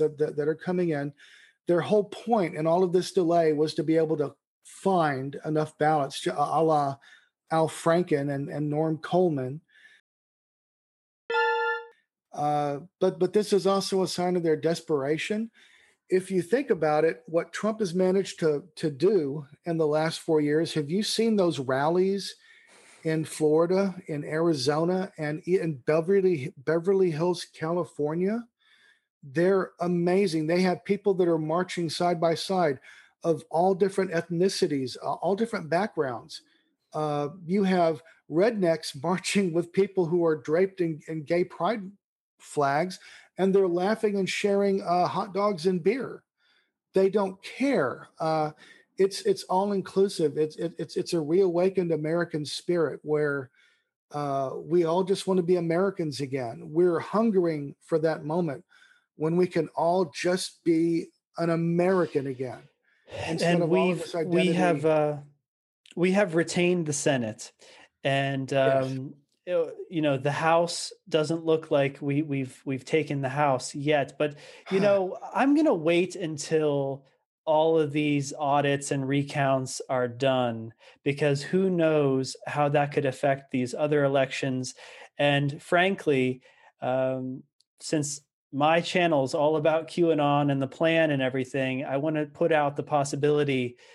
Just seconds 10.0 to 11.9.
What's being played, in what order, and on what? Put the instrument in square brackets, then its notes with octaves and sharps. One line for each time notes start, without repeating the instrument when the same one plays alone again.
[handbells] A#4 A5 [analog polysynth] F6 A6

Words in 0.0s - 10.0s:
that, that, that are coming in. Their whole point in all of this delay was to be able to find enough ballots, a la Al Franken and, and Norm Coleman.